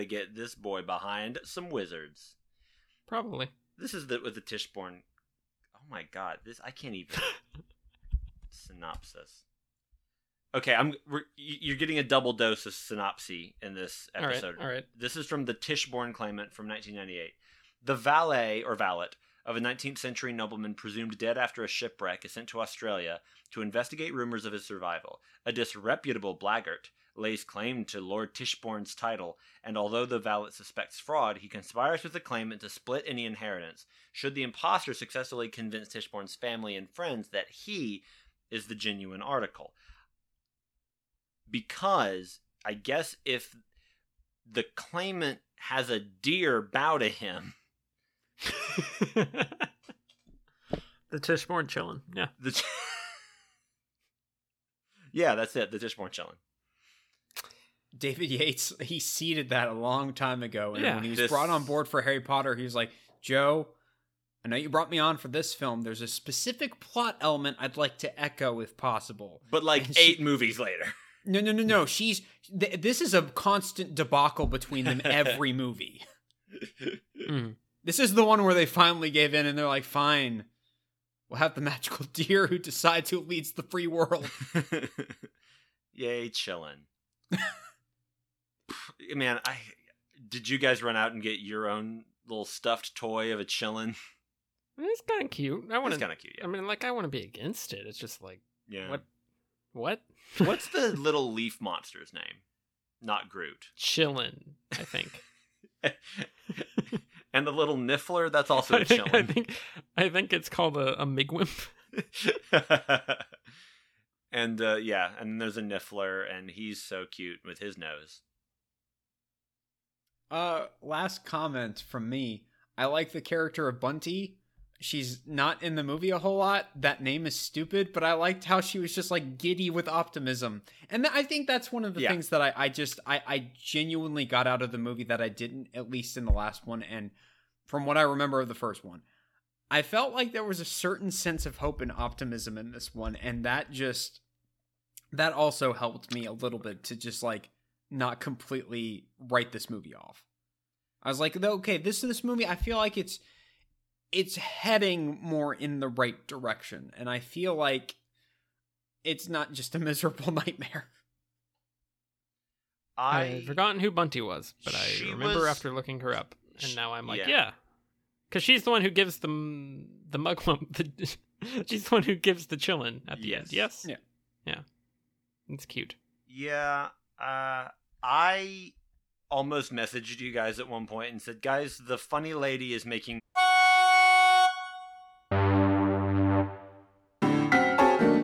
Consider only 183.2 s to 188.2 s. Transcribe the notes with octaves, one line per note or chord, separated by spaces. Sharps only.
F#5 C#6
G2
F2 A2 D3
F#2 C4 F#5 F6 B6
C4 F#4 G#4 C#5 A5
D#3 F#3 A3 A#3 D4